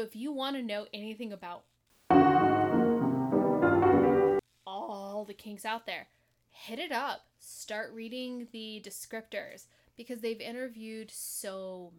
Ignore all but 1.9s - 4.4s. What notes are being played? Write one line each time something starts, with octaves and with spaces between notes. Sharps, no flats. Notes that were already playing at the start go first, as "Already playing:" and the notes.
D3 F3 F#4
G#2
F3 A#3
C3
D#3 G3 B3
G2 F4
F#4
D3 G3 B3
G4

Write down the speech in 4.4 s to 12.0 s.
all the kinks out there, hit it up. Start reading the descriptors because they've interviewed so